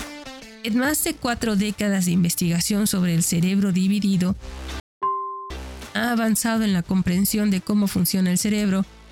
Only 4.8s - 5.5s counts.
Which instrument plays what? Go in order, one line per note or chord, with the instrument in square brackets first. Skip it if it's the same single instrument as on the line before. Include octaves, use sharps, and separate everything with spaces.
[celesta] G4 C6